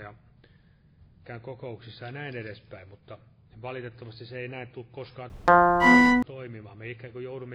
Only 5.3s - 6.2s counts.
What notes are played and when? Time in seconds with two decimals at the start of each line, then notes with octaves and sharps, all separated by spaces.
5.48 F3
5.81 B3 B5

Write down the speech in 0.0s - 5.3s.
ja käyn kokouksissa ja näin edespäin, mutta valitettavasti se ei näin tule koskaan